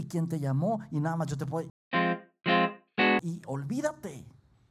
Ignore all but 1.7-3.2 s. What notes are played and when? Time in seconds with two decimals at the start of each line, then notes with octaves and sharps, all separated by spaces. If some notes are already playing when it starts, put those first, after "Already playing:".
1.93 F3 G#3 C4 F4
2.46 F3 G#3 C4 F4
2.98 G#3 B3 D4 F#4